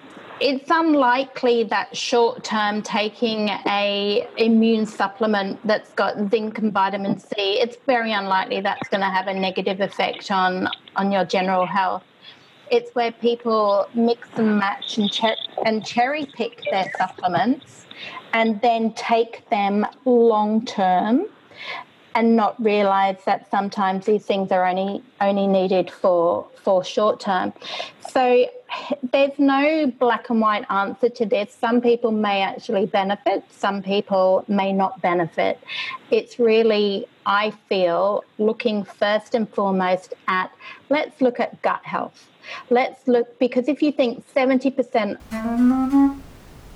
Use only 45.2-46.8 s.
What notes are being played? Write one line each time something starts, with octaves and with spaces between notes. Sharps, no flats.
A3
A#3
B3
C4
C#4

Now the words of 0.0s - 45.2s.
it's unlikely that short term taking a immune supplement that's got zinc and vitamin C it's very unlikely that's going to have a negative effect on on your general health it's where people mix and match and, cher- and cherry pick their supplements and then take them long term and not realize that sometimes these things are only only needed for for short term. So there's no black and white answer to this. Some people may actually benefit, some people may not benefit. It's really, I feel, looking first and foremost at let's look at gut health. Let's look, because if you think 70%